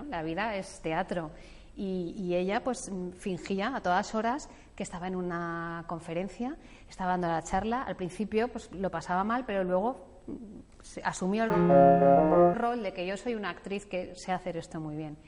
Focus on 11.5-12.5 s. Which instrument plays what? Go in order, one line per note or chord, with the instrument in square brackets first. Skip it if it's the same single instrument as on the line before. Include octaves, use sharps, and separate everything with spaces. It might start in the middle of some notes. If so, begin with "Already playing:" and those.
Already playing: [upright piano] F3 G#3
[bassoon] C#3
C#3
D#3
F3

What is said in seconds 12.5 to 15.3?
rol de que yo soy una actriz que sé hacer esto muy bien.